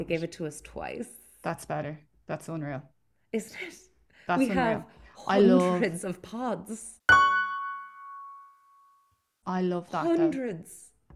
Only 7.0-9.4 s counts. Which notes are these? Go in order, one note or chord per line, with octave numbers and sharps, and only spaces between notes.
C#6 F#6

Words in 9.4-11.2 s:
I love that though. Hundreds.